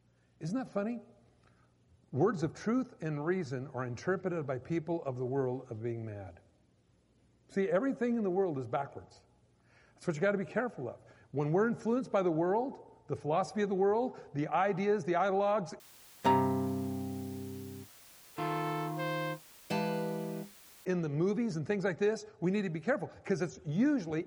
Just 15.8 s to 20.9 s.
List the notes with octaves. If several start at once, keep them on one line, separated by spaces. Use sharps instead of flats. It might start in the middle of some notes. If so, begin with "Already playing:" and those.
G2 C3 A#5
D#3 F4 A4
C5
E3 G#3 G4 B4 F5 A5